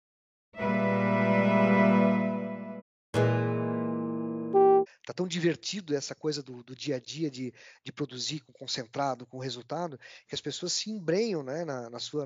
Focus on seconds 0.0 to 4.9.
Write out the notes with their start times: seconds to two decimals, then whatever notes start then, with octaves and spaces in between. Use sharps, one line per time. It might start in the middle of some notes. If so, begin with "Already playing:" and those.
0.58 A#2 G3 G#3 B4 E5
3.14 A#2 E3 G#3
4.54 G4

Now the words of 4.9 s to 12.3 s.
tá tão divertido essa coisa do, do dia a dia de, de produzir com concentrado, com resultado, que as pessoas se embrenham né, na, na, sua,